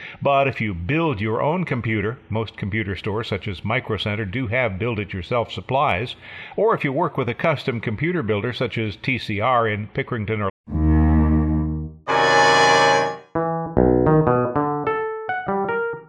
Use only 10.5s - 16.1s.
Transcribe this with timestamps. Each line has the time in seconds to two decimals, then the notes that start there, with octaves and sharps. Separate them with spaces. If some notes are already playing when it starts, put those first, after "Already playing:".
10.70 D#2
12.08 F#2 C3 D#3 F#3 D5 G#5
13.35 E3
13.77 B1
14.06 D#3
14.27 B2
14.56 D3
14.87 A4
15.29 F#5
15.48 G3
15.69 A#4